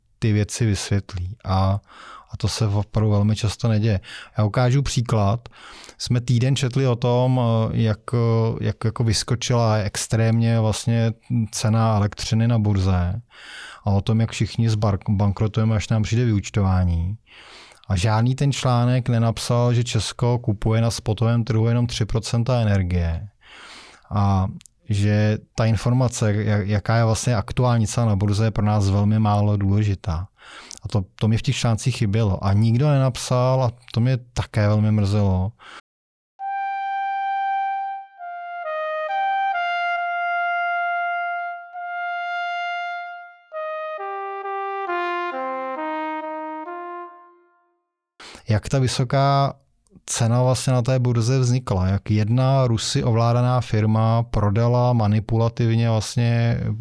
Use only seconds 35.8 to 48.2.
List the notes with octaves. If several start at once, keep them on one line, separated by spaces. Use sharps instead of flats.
G5
F5
D#5
G5
F5
F5
F5
D#5
G4
G4
F4
C4
D#4
D#4
F4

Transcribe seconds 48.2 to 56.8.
jak ta vysoká cena vlastně na té burze vznikla, jak jedna Rusy ovládaná firma prodala manipulativně vlastně